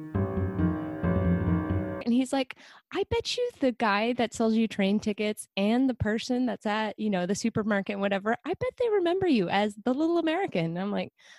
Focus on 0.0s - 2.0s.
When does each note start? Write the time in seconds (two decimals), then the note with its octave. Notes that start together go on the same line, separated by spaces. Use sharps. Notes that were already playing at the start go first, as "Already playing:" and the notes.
Already playing: D#3
0.14 A1 G2
0.37 F#2
0.58 F2 D#3
1.03 A1 F2
1.16 F#2
1.25 F2
1.40 F#2
1.47 F2 D#3
1.70 F#2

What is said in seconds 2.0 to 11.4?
and he's like, I bet you the guy that sells you train tickets and the person that's at, you know, the supermarket and whatever, I bet they remember you as the little American. And I'm like,